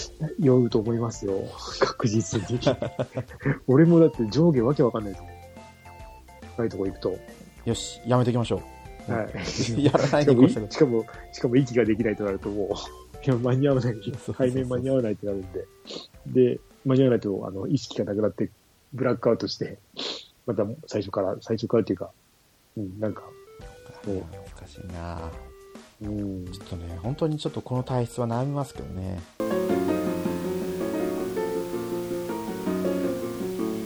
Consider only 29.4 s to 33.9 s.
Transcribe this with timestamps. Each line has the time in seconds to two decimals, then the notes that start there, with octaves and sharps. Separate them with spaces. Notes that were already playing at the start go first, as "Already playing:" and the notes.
Already playing: A2 C5
29.51 F#3 C#5
29.69 F#2 F4
29.88 F3 D#4
30.07 F2
30.25 F2
30.44 F#3
30.62 F#3
30.80 A2 C#4
30.94 D#4
30.99 F#3 F4
31.18 A#2 F#4
31.36 F3 A4
31.55 F3
31.73 A#2
31.92 F3
32.10 F3
32.29 A2 A#4
32.48 F#3 F#4
32.66 F#2 D#4
32.85 F3 C#4
33.03 A#2 C4
33.22 A#2
33.40 F#3
33.59 A2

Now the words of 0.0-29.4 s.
酔うと思いますよ。確実に。俺もだって上下わけわかんないですもん。深いとこ行くと。よし、やめていきましょう。はい。やらないでください。しかも、しかも息ができないとなるともう、いや、間に合わないそうそうそう。海面間に合わないってなるんで。で、間に合わないと、あの、意識がなくなって、ブラックアウトして、また最初から、最初からっていうか、うん、なんか、そう難しいなうん、ちょっとね、本当にちょっとこの体質は悩みますけどね。